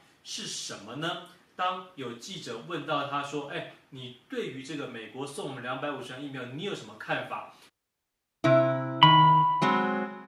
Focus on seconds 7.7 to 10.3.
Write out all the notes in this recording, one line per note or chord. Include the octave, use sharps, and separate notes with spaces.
C3 E4
D#3 B5
F#3 G#3 C4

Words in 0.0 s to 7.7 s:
是什么呢？当有记者问到他说：“哎，你对于这个美国送我们两百五十万疫苗，你有什么看法？”